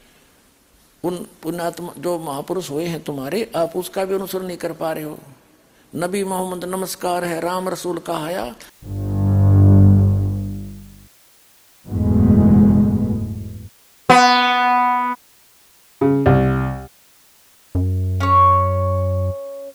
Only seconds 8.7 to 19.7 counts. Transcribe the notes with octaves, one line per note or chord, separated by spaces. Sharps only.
G1 G2
F#1 E2 G#2 B2 G#3 A3
B3
C#3
C2
F#2
C#4 C#5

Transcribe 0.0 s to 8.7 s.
उन पुण्यात्मा, जो महापुरुष हुए हैं तुम्हारे, आप उसका भी अनुसरण नहीं कर पा रहे हो। नबी मोहम्मद नमस्कार है, राम रसूल का कहाया